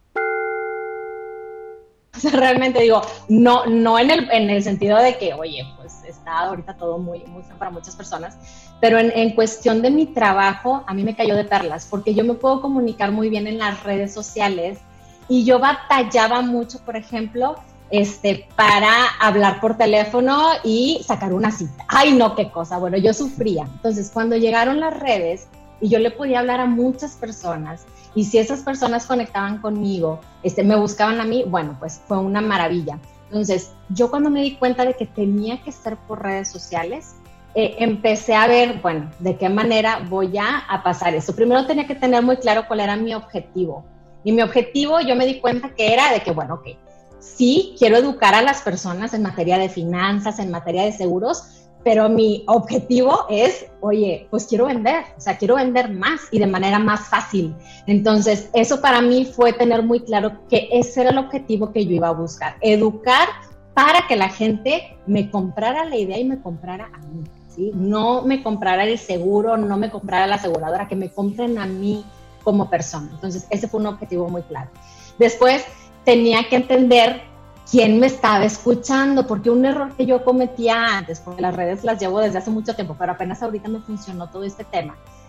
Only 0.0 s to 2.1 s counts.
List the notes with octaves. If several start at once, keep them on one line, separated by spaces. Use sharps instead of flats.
F#4 A4 G5 F6 F#6 C7